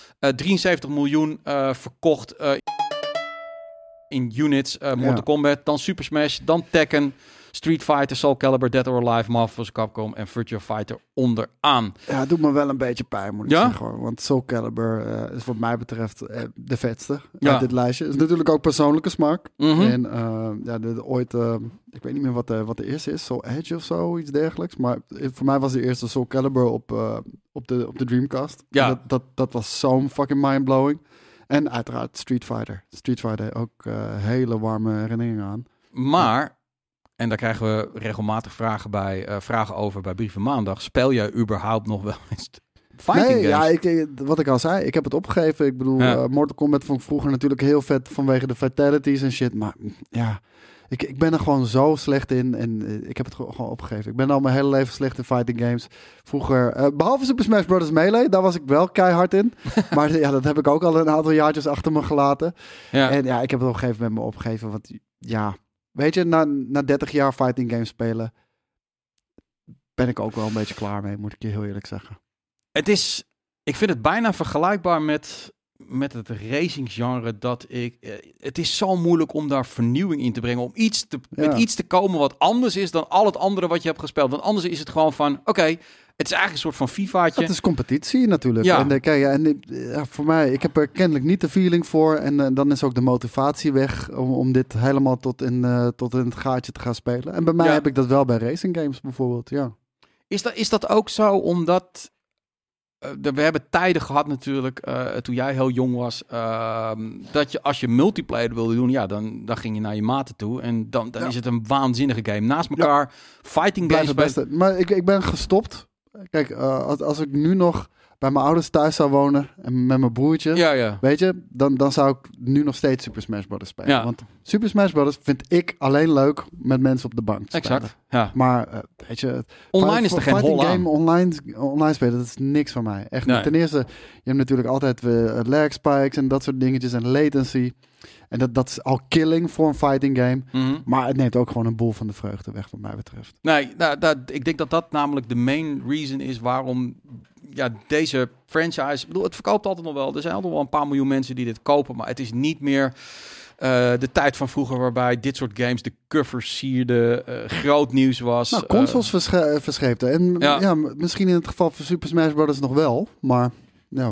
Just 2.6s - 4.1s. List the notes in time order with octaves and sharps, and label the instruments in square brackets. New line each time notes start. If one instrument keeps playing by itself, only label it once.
[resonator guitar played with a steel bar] G#5
G#5
D5
D5
E5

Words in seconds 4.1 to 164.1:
in units. eh, Mortal Ja. Kombat, dan Super Smash, dan Tekken... Street Fighter, Soul Calibur, Dead or Alive, Marvel vs. Capcom en Virtua Fighter onderaan. Ja, het doet me wel een beetje pijn, moet ik Ja? zeggen. hoor. Want Soul Calibur eh, is wat mij betreft eh, de vetste Ja. uit dit lijstje. is natuurlijk ook persoonlijke smaak. Mhm. En eh, ja, de, de- ooit, ik weet niet meer wat de, wat de eerste is, Soul Edge of zo, iets dergelijks. Maar voor mij was de eerste Soul Calibur op, op, de, op de Dreamcast. Ja. Dat, dat, dat was zo'n fucking mindblowing. En uiteraard Street Fighter. Street Fighter ook hele warme herinneringen aan. Maar, en daar krijgen we regelmatig vragen, bij, eh, vragen over bij Brieven Maandag. Speel jij überhaupt nog wel eens fighting nee, games? ja, ik, ik- wat ik al zei, ik heb het opgegeven. Ik bedoel, Ja. eh, Mortal Kombat vond ik vroeger natuurlijk heel vet vanwege de fatalities en shit. Maar mm, ja, ik, ik ben er gewoon zo slecht in en eh, ik heb het gewoon opgegeven. Ik ben al mijn hele leven slecht in fighting games. Vroeger, eh, behalve Super Smash Bros. Melee, daar was ik wel keihard in. maar ja, dat heb ik ook al een aantal jaartjes achter me gelaten. ja. En ja, ik heb het op een gegeven moment me opgegeven. Want ja, weet je, na, na 30 jaar fighting games spelen, ben ik ook wel een beetje klaar mee, moet ik je heel eerlijk zeggen. Het is, ik vind het bijna vergelijkbaar met, met het racinggenre dat ik, eh, het is zo moeilijk om daar vernieuwing in te brengen, om iets te, Ja. met iets te komen wat anders is dan al het andere wat je hebt gespeeld. Want anders is het gewoon van, oké, het is eigenlijk een soort van FIFA'tje. Het is competitie natuurlijk. Ja. En, eh, kijk, ja, en eh, ja, voor mij, ik heb er kennelijk niet de feeling voor. En dan is ook de motivatie weg om, om dit helemaal tot in, tot in het gaatje te gaan spelen. En bij mij Ja. heb ik dat wel bij racing games bijvoorbeeld, ja. Is dat, is dat ook zo omdat... eh, we hebben tijden gehad natuurlijk, eh, toen jij heel jong was, ehm, dat je als je multiplayer wilde doen, ja, dan, dan ging je naar je maten toe. En dan, dan Ja. is het een waanzinnige game. Naast elkaar, fighting games. het bij- beste. Maar ik, ik ben gestopt. Kijk, eh, als, als ik nu nog bij mijn ouders thuis zou wonen en met mijn broertje... Ja, ja. Weet je, dan, dan zou ik nu nog steeds Super Smash Bros. spelen. Ja. Want Super Smash Bros. vind ik alleen leuk met mensen op de bank. Exact. Ja. Maar eh, weet je, Online is er geen hol aan. game online, online spelen, dat is niks voor mij. Echt. Nee. Ten eerste, je hebt natuurlijk altijd uh, lag spikes en dat soort dingetjes en latency. En dat, dat is al killing voor een fighting game. Mhm. Maar het neemt ook gewoon een boel van de vreugde weg, wat mij betreft. Nee, nou, dat, ik denk dat dat namelijk de main reason is waarom ja, deze franchise... Ik bedoel, het verkoopt altijd nog wel. Er zijn altijd wel een paar miljoen mensen die dit kopen, maar het is niet meer... eh, de tijd van vroeger waarbij dit soort games de covers sierden, eh, groot nieuws was. Nou, eh, consoles verscheepten. En Ja. misschien in het geval van Super Smash Bros. nog wel. Maar ja,